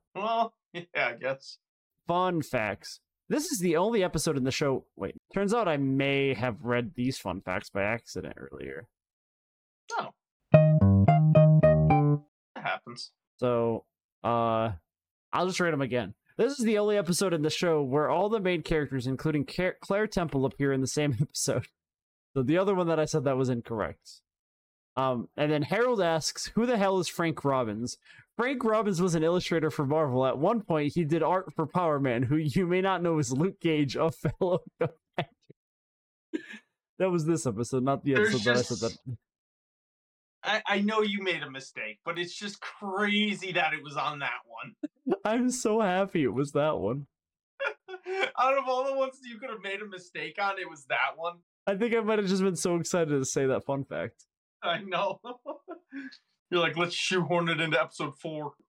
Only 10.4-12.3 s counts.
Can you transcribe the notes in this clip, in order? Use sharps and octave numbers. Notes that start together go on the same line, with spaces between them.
D#3 D#5
G2
D#3 F5
D#3 D#5
D#2 D#5
D3 G5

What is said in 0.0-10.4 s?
Well, yeah, I guess. Fun facts. This is the only episode in the show. Wait, turns out I may have read these fun facts by accident earlier. Oh,